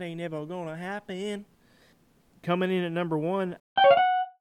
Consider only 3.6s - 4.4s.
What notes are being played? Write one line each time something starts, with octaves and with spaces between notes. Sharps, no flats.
G5
C#5
F5
F#5